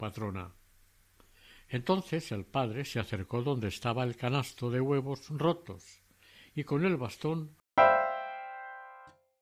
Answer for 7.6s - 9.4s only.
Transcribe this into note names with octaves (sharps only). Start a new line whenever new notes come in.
C5 D5 E5 F5 G5 B5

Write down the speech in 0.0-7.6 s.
patrona. Entonces el padre se acercó donde estaba el canasto de huevos rotos, y con el bastón